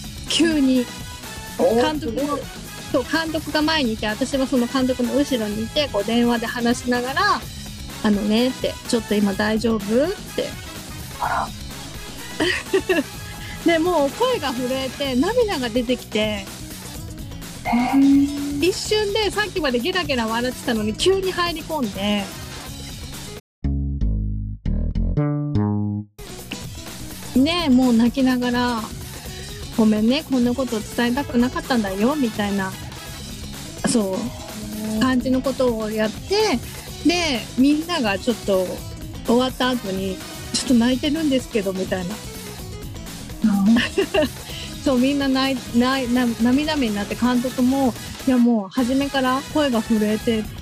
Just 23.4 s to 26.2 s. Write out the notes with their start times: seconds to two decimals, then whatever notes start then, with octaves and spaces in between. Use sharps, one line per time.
23.64 C#2
24.01 G#1
24.65 D#1
24.95 F1
25.17 D3
25.55 G#2